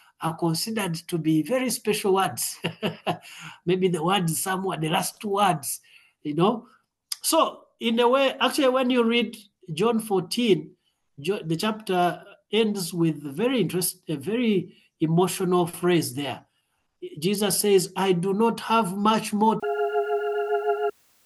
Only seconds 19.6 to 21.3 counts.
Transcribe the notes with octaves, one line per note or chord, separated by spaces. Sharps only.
G#4 F5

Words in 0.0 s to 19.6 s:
are considered to be very special words. Maybe the words somewhere, the last two words, you know. So, in a way, actually, when you read John 14, the chapter ends with a very interest, a very emotional phrase there. Jesus says, I do not have much more